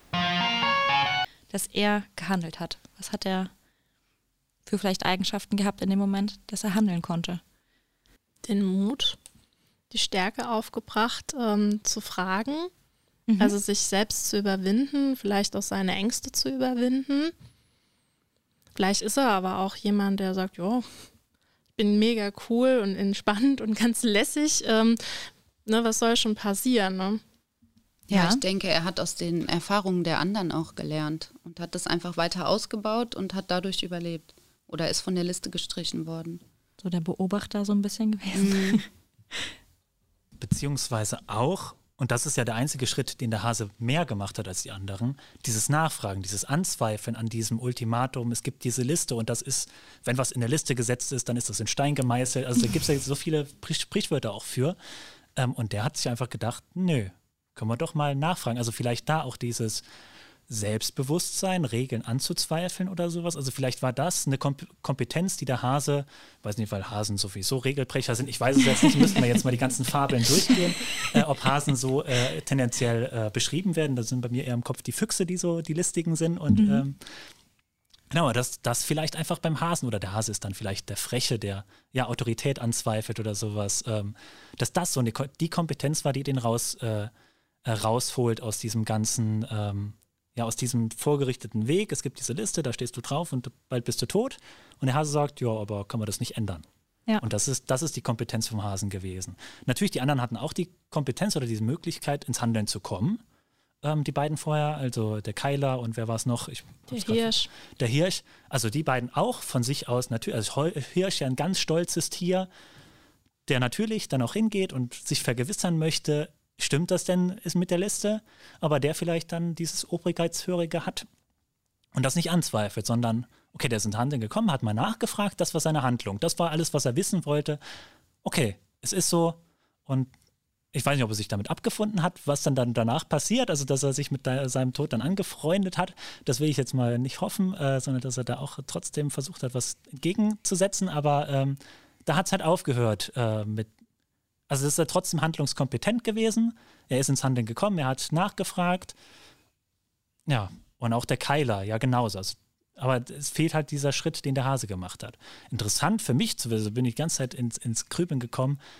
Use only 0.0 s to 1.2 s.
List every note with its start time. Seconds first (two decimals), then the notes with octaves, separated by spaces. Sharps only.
0.14 F3
0.41 A#3
0.63 C#5
0.89 C#3
1.06 F#5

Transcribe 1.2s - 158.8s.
dass er gehandelt hat? Was hat er für vielleicht Eigenschaften gehabt in dem Moment, dass er handeln konnte? Den Mut, die Stärke aufgebracht, ähm, zu fragen, mhm. also sich selbst zu überwinden, vielleicht auch seine Ängste zu überwinden. Vielleicht ist er aber auch jemand, der sagt, ja, ich bin mega cool und entspannt und ganz lässig. Ähm, ne, was soll schon passieren? Ne? Ja, ja, ich denke, er hat aus den Erfahrungen der anderen auch gelernt und hat das einfach weiter ausgebaut und hat dadurch überlebt. Oder ist von der Liste gestrichen worden. So der Beobachter so ein bisschen gewesen. Mhm. Beziehungsweise auch, und das ist ja der einzige Schritt, den der Hase mehr gemacht hat als die anderen, dieses Nachfragen, dieses Anzweifeln an diesem Ultimatum. Es gibt diese Liste und das ist, wenn was in der Liste gesetzt ist, dann ist das in Stein gemeißelt. Also da gibt es ja so viele Sprichwörter auch für. Ähm, und der hat sich einfach gedacht, nö, können wir doch mal nachfragen. Also vielleicht da auch dieses Selbstbewusstsein, Regeln anzuzweifeln oder sowas. Also vielleicht war das eine Kompetenz, die der Hase, weiß nicht, weil Hasen sowieso Regelbrecher sind, ich weiß es jetzt nicht, müssten wir jetzt mal die ganzen Fabeln durchgehen, äh, ob Hasen so äh, tendenziell äh, beschrieben werden. Da sind bei mir eher im Kopf die Füchse, die so die listigen sind und mhm. ähm, Genau, dass das vielleicht einfach beim Hasen oder der Hase ist dann vielleicht der Freche, der ja Autorität anzweifelt oder sowas, ähm, dass das so eine, die Kompetenz war, die den raus, äh, äh, rausholt aus diesem ganzen, ähm, ja, aus diesem vorgerichteten Weg. Es gibt diese Liste, da stehst du drauf und bald bist du tot. Und der Hase sagt, ja, aber kann man das nicht ändern? Ja. Und das ist, das ist die Kompetenz vom Hasen gewesen. Natürlich, die anderen hatten auch die Kompetenz oder diese Möglichkeit, ins Handeln zu kommen. Ähm, die beiden vorher, also der Keiler und wer war es noch? Ich, der Hirsch. Der Hirsch. Also die beiden auch von sich aus natürlich. Also Hirsch ja ein ganz stolzes Tier, der natürlich dann auch hingeht und sich vergewissern möchte, stimmt das denn ist mit der Liste? Aber der vielleicht dann dieses Obrigkeitshörige hat und das nicht anzweifelt, sondern, okay, der ist ins Handeln gekommen, hat mal nachgefragt, das war seine Handlung. Das war alles, was er wissen wollte. Okay, es ist so und ich weiß nicht, ob er sich damit abgefunden hat, was dann, dann danach passiert, also dass er sich mit seinem Tod dann angefreundet hat. Das will ich jetzt mal nicht hoffen, äh, sondern dass er da auch trotzdem versucht hat, was entgegenzusetzen. Aber ähm, da hat es halt aufgehört äh, mit also ist er trotzdem handlungskompetent gewesen. Er ist ins Handeln gekommen, er hat nachgefragt. Ja, und auch der Keiler, ja genauso. Also, aber es fehlt halt dieser Schritt, den der Hase gemacht hat. Interessant für mich zu wissen, bin ich die ganze Zeit ins, ins Grübeln gekommen,